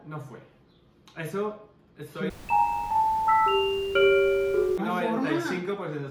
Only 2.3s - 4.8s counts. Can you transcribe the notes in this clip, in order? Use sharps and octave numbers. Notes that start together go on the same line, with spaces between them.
G#5 A#5 E7
A5
A5 E6 B6
G4 F7
G4 C#5 F6 D7 F#7
F#4 G#4